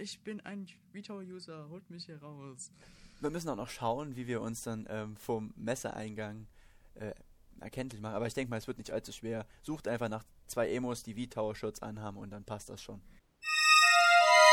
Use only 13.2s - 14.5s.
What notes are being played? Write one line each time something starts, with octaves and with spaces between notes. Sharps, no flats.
D#6 A#6 E7
F5
D#5 B5 C7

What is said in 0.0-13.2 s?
ich bin ein VTOwer-User, holt mich hier raus. Wir müssen auch noch schauen, wie wir uns dann ähm, vom Messeeingang äh, erkenntlich machen. Aber ich denke mal, es wird nicht allzu schwer. Sucht einfach nach zwei Emos, die V-Tower-Shirts anhaben und dann passt das schon.